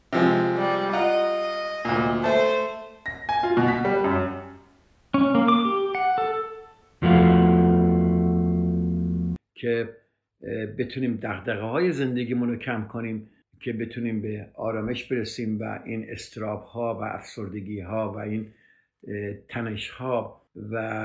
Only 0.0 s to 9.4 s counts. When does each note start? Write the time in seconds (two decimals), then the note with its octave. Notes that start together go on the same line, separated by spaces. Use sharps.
0.13 C3 F3 G#3
0.57 G3
0.93 F4 D#5 F#5 A#5
1.85 D2 A#2
2.24 A3 C5 A5
3.06 A#6
3.29 G#5
3.43 F4
3.57 B2
3.68 B6
3.85 G3
4.04 F#2
5.14 C#4
5.35 A#3
5.48 D6
5.65 G4
5.95 F#5
6.18 A4
7.02 E2 F3 A3 F#4 F5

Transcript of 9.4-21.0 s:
که بتونیم دغدغه های زندگیمون رو کم کنیم که بتونیم به آرامش برسیم و این استراب ها و افسردگی ها و این تنش ها و